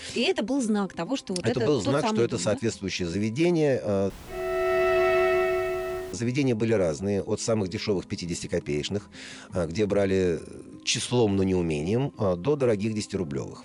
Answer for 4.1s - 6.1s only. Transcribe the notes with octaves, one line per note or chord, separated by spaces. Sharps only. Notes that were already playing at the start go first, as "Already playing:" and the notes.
F#4 E5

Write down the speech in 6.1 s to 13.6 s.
Заведения были разные, от самых дешевых 50-копеечных, где брали числом, но не умением, а, до дорогих 10-рублевых.